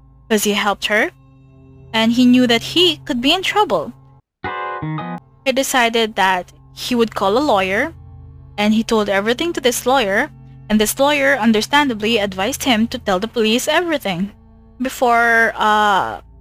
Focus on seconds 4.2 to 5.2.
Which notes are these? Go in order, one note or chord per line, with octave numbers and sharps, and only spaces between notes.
F#4 G#4 B4 C5 D5
D#3
F3 B3 D#5 G#5 D#6